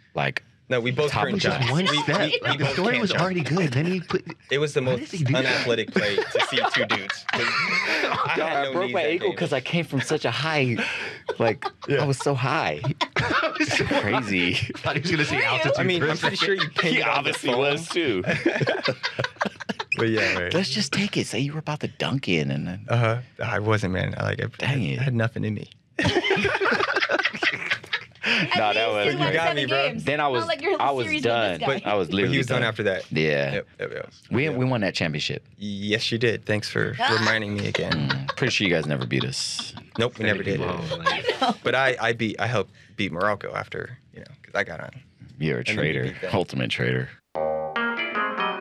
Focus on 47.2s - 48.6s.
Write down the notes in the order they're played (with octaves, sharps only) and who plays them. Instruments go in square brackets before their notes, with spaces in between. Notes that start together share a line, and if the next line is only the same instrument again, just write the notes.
[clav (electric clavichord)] D#2
A#3
E4 F4 G#4 D5
G#3 A3 C4
F#3 G3 D#5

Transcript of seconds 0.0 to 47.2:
Like No, we both Top couldn't Just Just one We- step. we- Like, we the story was jump. already good. Then he put. It was the most does he do that? unathletic play to see two dudes. I, God, had I no broke my ankle because I came from such a high, like I was so high. It's crazy. I thought he was gonna say altitude. I mean, for a I'm pretty sure you pinned He it the obviously was too. But yeah, man. Let's just take it. Say you were about to dunk in, and then Uh huh. I wasn't, man. I like. I, Dang it. I had nothing in me. At No, that was- you got me, bro. games. then I was like I was done. But I was But literally he was done after that. Yeah, Yep, yep, yep. we Yeah. we won that championship. Yes, you did. Thanks for Ah. reminding me again. Mm, pretty sure you guys never beat us. Nope, we never did. Whoa. But I, I beat, I helped beat Meralco after, you know, because I got on. You're a traitor, ultimate traitor.